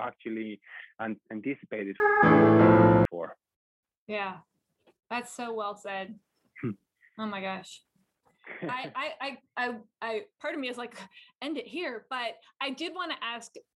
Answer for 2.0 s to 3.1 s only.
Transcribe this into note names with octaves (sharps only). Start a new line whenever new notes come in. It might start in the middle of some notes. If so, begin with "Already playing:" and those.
Already playing: G#4
A2 E3 A3 D4
B1 A2 F3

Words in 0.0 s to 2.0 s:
actually an- anticipated